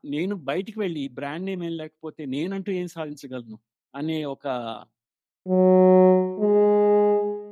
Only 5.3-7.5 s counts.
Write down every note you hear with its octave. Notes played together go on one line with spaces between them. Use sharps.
F#3
G#3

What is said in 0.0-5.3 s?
నేను బయటికి వెళ్ళి బ్రాండ్ నేమ్ ఏం లేకపోతే నేనంటూ ఏం సాధించగలను అనే ఒక